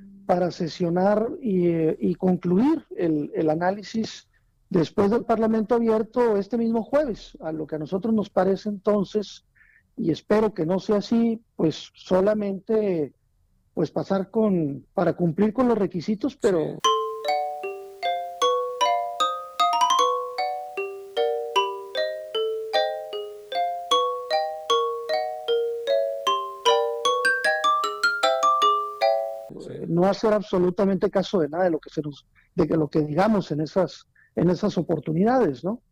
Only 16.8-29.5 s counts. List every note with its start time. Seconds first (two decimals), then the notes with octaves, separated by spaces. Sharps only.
16.84 A4 C6
17.25 D5 F#5
17.63 G4
18.03 C5 F5
18.42 B4 C#6
18.81 D5 F5 B5
19.20 C5 D#6
19.60 F5 D#6
19.73 A#5
19.81 B5
19.90 C6
19.99 B4 C#6
20.38 D5 F#5
20.77 G4
21.17 A#4 D5 F#5
21.56 G4 B5
21.95 C5 D#5
22.35 A4
22.73 C5 D#5 G5
23.13 G#4
23.52 C5 F5
23.91 B4 C#6
24.31 D#5 G5
24.70 A#4 C#6
25.09 D#5 F#5
25.48 A#4
25.87 C#5 E5
26.27 G4 C6
26.65 A#4 D5 G5 B5
27.05 B4 C#6
27.25 G6
27.44 D#5 G5 G#6
27.64 D6
27.83 G#4 E6
28.03 F6
28.23 C5 E5 G5 E6
28.43 D6
28.62 G#4 D6
29.01 C#5 E5 G5